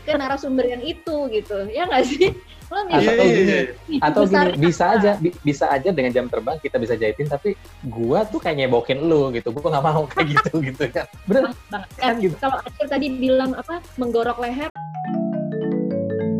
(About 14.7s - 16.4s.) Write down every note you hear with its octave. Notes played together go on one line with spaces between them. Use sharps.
D#3 G#5
F#5
F#3 A3 C#4 E4
E5
D#3 D#5
A4
F#3 A3 C#4 E4
B4
G#2 C#5
A4
E3 A3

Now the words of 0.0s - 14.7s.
ke narasumber yang itu gitu. Ya nggak sih? Lo Atau Iya, mikir iya, gini, iya. "Ih, atau gini, bisa aja bi- bisa aja dengan jam terbang kita bisa jahitin tapi gua tuh kayak nyebokin lu gitu. Gua nggak mau kayak gitu gitu kan. Bener? Banget kan gitu. kalau Acil tadi bilang apa menggorok leher